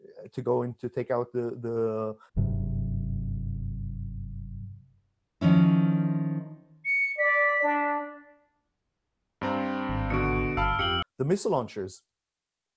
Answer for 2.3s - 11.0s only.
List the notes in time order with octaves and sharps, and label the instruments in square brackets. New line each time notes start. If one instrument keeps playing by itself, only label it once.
[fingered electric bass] F#1 G2 C3 F#3
[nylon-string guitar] D#3 F3 C#4 E4
[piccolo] C#7
[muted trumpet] D5 [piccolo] B6
[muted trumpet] D4
[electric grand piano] G2 C4 A#5
[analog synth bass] G#1
[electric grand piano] B2 D3 F#4 [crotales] C#7 D7
[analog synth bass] G1 [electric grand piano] F5 A5 B5 [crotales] E6 F6
[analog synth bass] F2 [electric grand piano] G4 F5 [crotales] C#7 F#7 G7